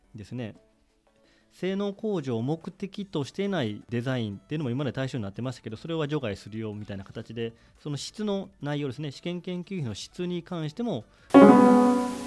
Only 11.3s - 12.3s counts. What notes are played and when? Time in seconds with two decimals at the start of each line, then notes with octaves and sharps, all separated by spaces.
11.34 C#4
11.41 G#3
11.49 B3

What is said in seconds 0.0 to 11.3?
ですね。性能向上を目的としていないデザインっていうのも今まで対象になってましたけど、それは除外するよみたいな形で、その質の内容ですね、試験研究費の質に関しても、